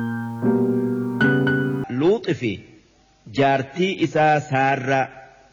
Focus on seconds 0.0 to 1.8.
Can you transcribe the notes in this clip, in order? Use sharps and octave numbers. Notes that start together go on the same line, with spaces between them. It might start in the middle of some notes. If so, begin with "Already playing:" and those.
Already playing: A#2 A#3 G6
B2 G3 A#3
C#3 G3 B3 F#6
F#6